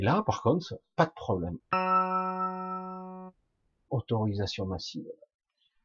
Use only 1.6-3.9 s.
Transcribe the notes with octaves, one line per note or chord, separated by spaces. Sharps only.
F#3 E6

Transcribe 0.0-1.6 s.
là, par contre, pas de problème,